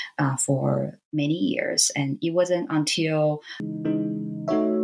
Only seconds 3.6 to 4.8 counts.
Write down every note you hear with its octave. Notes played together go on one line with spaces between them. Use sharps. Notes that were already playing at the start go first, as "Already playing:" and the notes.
Already playing: C#3 E3 G#3 D#4
C#3 E3 G#3 D#4
A3 D#4 F#4 C#5 E5